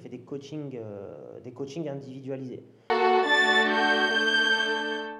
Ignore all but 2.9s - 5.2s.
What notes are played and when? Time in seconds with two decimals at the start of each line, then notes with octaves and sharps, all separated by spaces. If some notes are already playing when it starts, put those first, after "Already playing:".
Already playing: A#3 F#4 A4
3.27 A3 D4 F#4 A6
3.72 G6
4.16 A3 D4 A4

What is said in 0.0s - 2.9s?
fais des coachings, euh, des coachings individualisés.